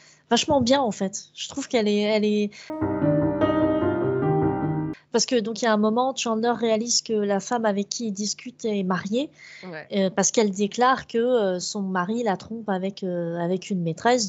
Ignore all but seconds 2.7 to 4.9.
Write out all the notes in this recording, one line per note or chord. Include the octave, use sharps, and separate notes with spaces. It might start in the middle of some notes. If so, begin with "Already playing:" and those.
Already playing: D#4
C2
D#3 D4
C2
C2 D#4
C2
C2 F4
C3
D#3 G4
C2
D#3